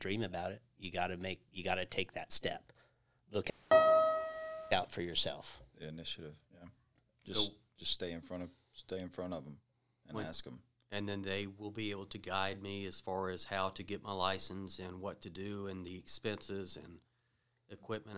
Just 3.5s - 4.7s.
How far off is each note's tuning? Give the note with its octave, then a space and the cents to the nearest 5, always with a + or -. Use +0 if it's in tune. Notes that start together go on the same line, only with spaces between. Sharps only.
D#5 +40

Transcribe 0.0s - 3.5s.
dream about it. You got to make you got to take that step. Look